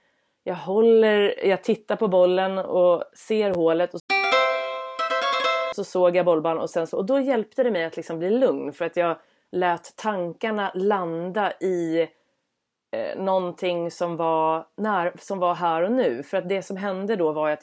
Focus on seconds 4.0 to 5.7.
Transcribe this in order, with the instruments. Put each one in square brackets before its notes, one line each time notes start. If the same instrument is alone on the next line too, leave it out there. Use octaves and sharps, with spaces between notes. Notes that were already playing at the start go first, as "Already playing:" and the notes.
[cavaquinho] G4
F5
C5 E5
C5 E5
C5 E5
C#5 F5
C5 E5
C#5
C5 E5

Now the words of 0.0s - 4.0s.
Jag håller, jag tittar på bollen och ser hålet och